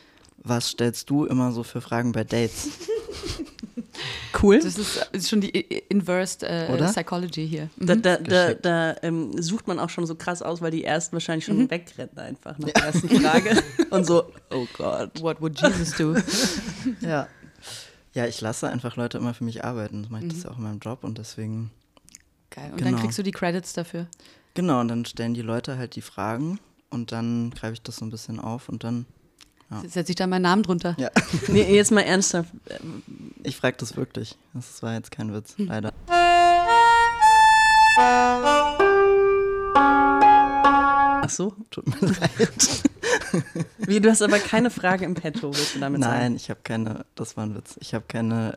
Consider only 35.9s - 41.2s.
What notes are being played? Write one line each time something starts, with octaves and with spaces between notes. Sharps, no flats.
F4
A#4
A5
B3
D4
G4
C#4
G#5
C#4